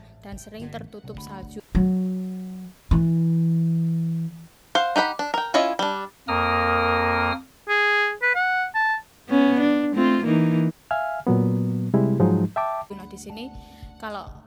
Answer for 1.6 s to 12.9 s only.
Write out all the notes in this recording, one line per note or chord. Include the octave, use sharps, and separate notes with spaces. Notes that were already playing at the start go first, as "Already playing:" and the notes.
F#3
E3
C5 F5 F#5
D#4 G4 F#5 B5
D4
A#4 G5
C#4 E4 F4 C#5 D#5
G3 D4
F2 A#3 A#4 D#6 F6
G#4
B4
F#5
A5
B3 C#4
D4
A3 C4 F4
E3 A#3 D#4
E5 F5 G#5 F6
A#2 F#3 B3
C3 G3 G#3 E4
G#2 F3 F#3 G#3 D#4
E5 G5 A5 D6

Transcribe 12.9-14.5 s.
Nah, di sini kalau